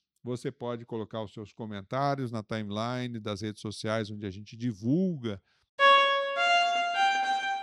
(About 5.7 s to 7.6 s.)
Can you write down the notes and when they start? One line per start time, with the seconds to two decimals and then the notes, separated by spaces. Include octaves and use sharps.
5.79 C#5
6.37 F5
6.95 G5
7.24 G5